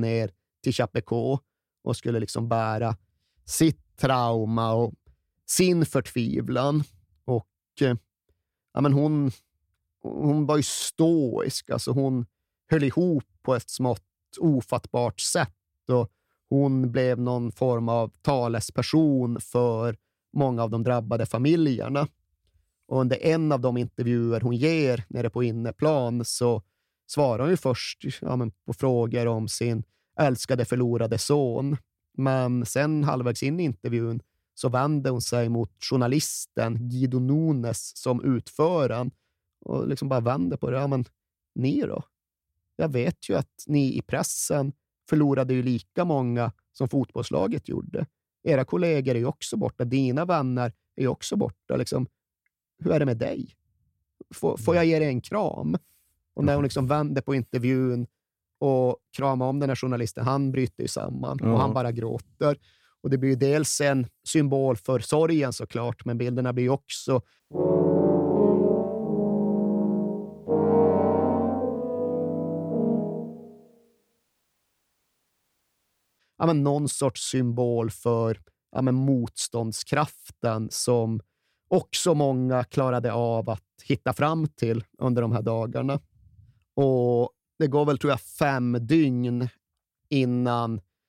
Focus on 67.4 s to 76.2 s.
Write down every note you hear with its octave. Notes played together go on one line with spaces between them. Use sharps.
F#2 D3 E3 F#3
F3 G3
F#3 G#3
G3 A3
D#2 D#3 F#3 G#3
F#2 D#3 G#3 A#3
G3 A3
A#3 C4
A3 B3
G2 E3
G#3 A#3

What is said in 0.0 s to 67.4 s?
ner till Chapeco och skulle liksom bära sitt trauma och sin förtvivlan. Och eh, ja, men hon, hon var ju stoisk. Alltså hon höll ihop på ett smått ofattbart sätt. Och hon blev någon form av talesperson för många av de drabbade familjerna. Och under en av de intervjuer hon ger nere på inneplan så svarar hon ju först ja, men på frågor om sin älskade förlorade son. Men sen halvvägs in i intervjun så vänder hon sig mot journalisten Guido Nunes som utföraren och liksom bara vänder på det. Ja, men ni då? Jag vet ju att ni i pressen förlorade ju lika många som fotbollslaget gjorde. Era kollegor är ju också borta. Dina vänner är ju också borta. Liksom, hur är det med dig? Får, får jag ge dig en kram? Och när hon liksom vänder på intervjun och kramar om den här journalisten, han bryter ju samman och Ja. han bara gråter. Och Det blir ju dels en symbol för sorgen såklart, men bilderna blir också